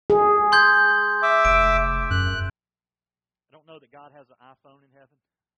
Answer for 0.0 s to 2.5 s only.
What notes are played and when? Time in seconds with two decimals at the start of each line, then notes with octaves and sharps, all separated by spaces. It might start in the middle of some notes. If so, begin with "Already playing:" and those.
0.10 G#4
0.52 C6 G6 G#6
1.23 E5 D6 E6
1.45 F1 D7
2.11 F#2 F#6